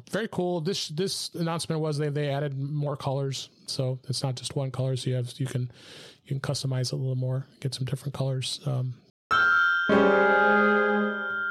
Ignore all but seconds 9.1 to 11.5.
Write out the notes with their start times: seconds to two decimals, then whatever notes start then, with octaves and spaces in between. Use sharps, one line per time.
9.31 E6 F6 G6 G7
9.89 G3 G#3 C#4 G#4 C5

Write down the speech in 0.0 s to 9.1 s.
very cool. This this announcement was they they added more colors, so it's not just one color. So you have you can you can customize it a little more, get some different colors. Um,